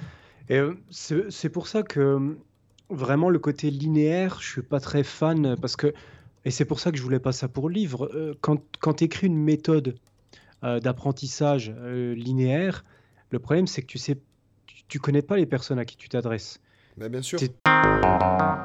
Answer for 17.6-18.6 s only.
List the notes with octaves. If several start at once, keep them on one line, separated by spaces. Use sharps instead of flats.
D#3 C4
G#1
F#2
F#2
D#3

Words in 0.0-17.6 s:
Et c'est pour ça que vraiment le côté linéaire, je suis pas très fan parce que et c'est pour ça que je voulais pas ça pour le livre. Euh, quand quand tu écris une méthode euh, d'apprentissage euh, linéaire, le problème c'est que tu sais tu, tu connais pas les personnes à qui tu t'adresses. Mais bien sûr.